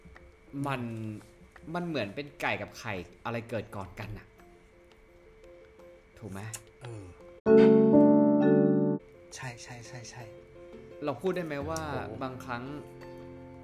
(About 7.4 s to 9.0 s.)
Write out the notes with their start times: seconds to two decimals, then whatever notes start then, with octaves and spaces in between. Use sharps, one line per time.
7.46 D3 G3 A3 C#4 F#4 A4
7.93 D4
8.40 D3 G3 C#4 F#4 A4